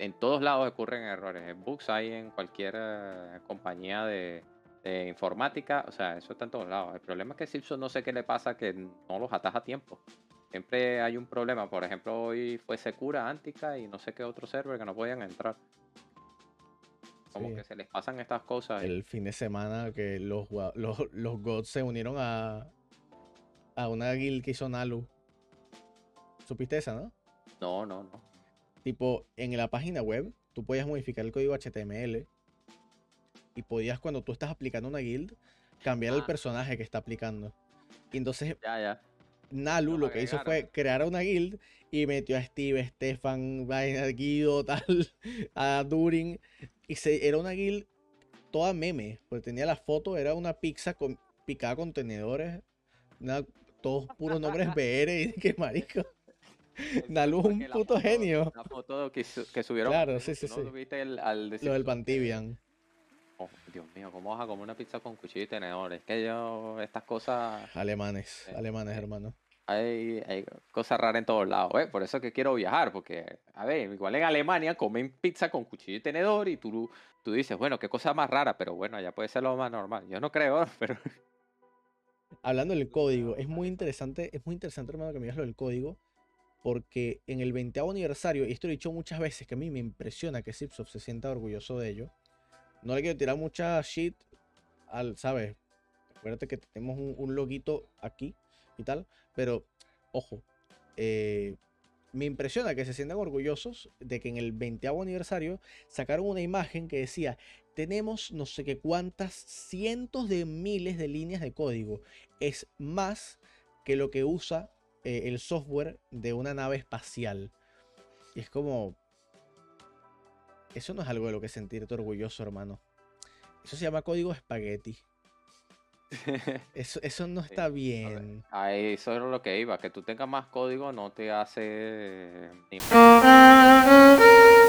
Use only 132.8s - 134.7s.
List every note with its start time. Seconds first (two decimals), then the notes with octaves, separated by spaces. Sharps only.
132.92 A#3
133.25 C4
133.88 C#4
134.21 A#4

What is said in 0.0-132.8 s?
en todos lados ocurren errores. En bugs hay en cualquier eh, compañía de, informática. O sea, eso está en todos lados. El problema es que Simpson no sé qué le pasa que no los ataja a tiempo. Siempre hay un problema. Por ejemplo, hoy fue Secura, Antica y no sé qué otro server que no podían entrar. Como que se les pasan estas cosas. El fin de semana que los, los, gods se unieron a, a una guild que hizo Nalu. ¿Supiste esa, no? No, no, no. Tipo, en la página web, tú podías modificar el código HTML y podías, cuando tú estás aplicando una guild, cambiar el ah. personaje que está aplicando. Y entonces, ya, ya. Nalu lo que hizo fue crear una guild y metió a Steve, Stefan, Guido, tal, a Durin. Y se, era una guild toda meme, porque tenía la foto, era una pizza con, picada con tenedores, todos puros nombres BR y qué marico. Nalu es un puto genio. La foto que, que subieron. Claro, sí, sí, ¿no? sí. ¿Viste el, al Lo del Pantibian. Oh, Dios mío, ¿cómo vas a comer una pizza con cuchillo y tenedor? Es que yo, estas cosas, Alemanes, Sí, alemanes, hermano. hay, hay cosas raras en todos lados, ¿eh? Por eso es que quiero viajar, porque, a ver, igual en Alemania comen pizza con cuchillo y tenedor y tú, tú dices, bueno, qué cosa más rara, pero bueno, allá puede ser lo más normal. Yo no creo, pero Hablando del código, es muy interesante, es muy interesante, hermano, que me digas lo del código, porque en el 20 aniversario, y esto lo he dicho muchas veces, que a mí me impresiona que Zipsoft se sienta orgulloso de ello. No le quiero tirar mucha shit al, ¿sabes? Acuérdate que tenemos un, un loguito aquí y tal, pero ojo, eh, me impresiona que se sientan orgullosos de que en el 20 aniversario sacaron una imagen que decía, tenemos no sé qué cuántas cientos de miles de líneas de código. Es más que lo que usa eh, el software de una nave espacial. Y es como... Eso no es algo de lo que sentirte orgulloso, hermano. Eso se llama código espagueti. Eso, eso no está bien. a eso es lo que iba, que tú tengas más código no te hace ni